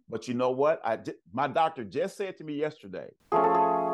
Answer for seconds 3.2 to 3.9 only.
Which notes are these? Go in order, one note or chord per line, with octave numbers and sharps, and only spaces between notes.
F3 A3 C#4 G#4
A4
G#4